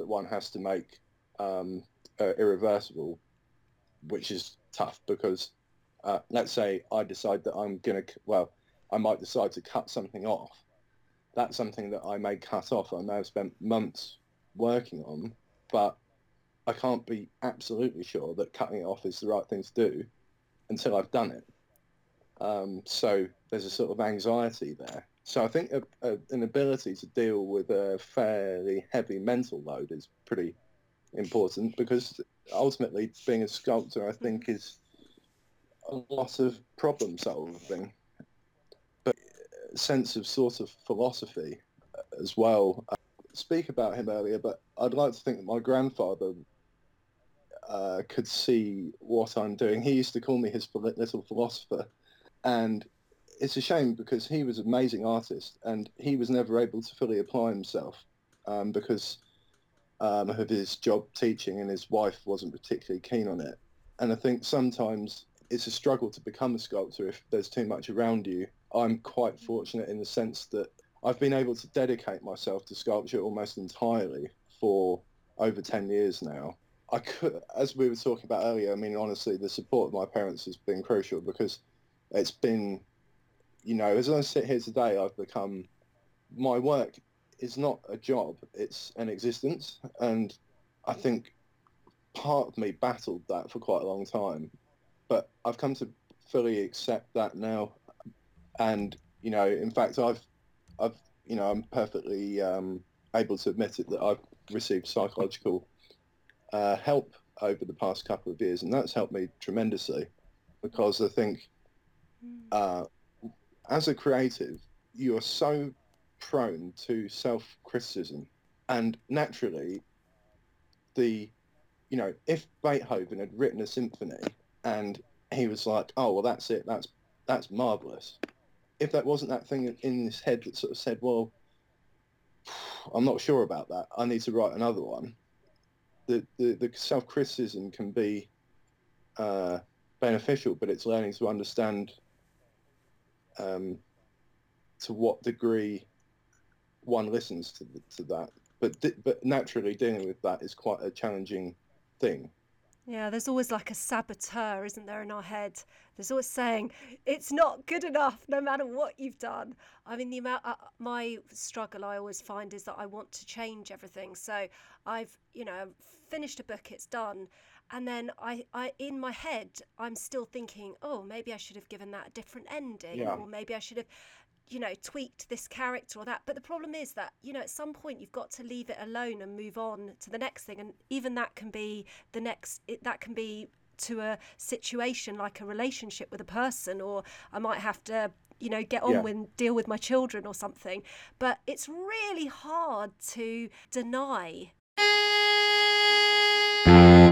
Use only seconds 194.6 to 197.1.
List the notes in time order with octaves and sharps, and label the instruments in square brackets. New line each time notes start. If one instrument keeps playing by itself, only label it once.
[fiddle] G#4
[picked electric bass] F2